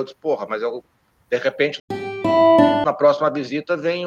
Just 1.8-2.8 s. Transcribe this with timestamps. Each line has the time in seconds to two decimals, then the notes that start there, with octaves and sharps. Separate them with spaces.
1.90 G4
2.24 E4
2.58 D4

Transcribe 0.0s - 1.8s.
disse, porra, mas eu, de repente